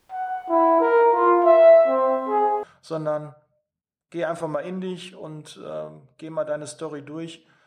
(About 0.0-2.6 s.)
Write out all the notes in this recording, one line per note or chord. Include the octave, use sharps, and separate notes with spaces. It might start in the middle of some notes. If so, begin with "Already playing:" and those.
F#5
E4
A#4
F4
E5
C4
G#4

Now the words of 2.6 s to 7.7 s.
sondern geh einfach mal in dich und äh, geh mal deine Story durch,